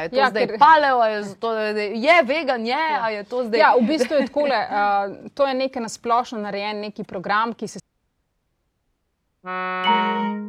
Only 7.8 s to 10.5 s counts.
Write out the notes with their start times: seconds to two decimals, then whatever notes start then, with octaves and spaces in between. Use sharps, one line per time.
9.46 F#3
9.84 G#3 A#4 A#5 C#7 F#7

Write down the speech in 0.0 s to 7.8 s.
Je to ja, zdaj ker... paleo, je, to, je vegan, je, ja. je to zdaj. Ja, v bistvu je tako, uh, to je nekaj nasplošno narejen, neki program, ki se